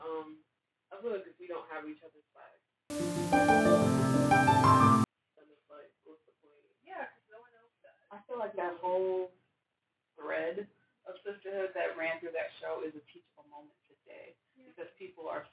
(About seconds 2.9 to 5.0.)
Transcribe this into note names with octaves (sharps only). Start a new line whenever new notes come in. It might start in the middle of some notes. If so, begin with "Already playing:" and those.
Already playing: D4
F3
F3
D4 G5
A3 G5
F3 D5
C3
C3
D4
C3 G5
C3 A5
C3 C6
A2 D6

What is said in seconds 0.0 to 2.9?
Um, I feel like if we don't have each other's back,